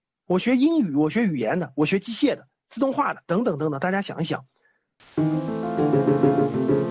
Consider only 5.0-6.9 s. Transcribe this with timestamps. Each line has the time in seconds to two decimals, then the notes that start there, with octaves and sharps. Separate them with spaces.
5.17 D#3 E3
5.33 C4
5.48 A3
5.63 F4
5.77 D3 E3
5.93 C#3 C4
6.07 C#3 A3
6.23 C#3 F4
6.38 A#2 C#3
6.54 C3 A3
6.68 C#3 F3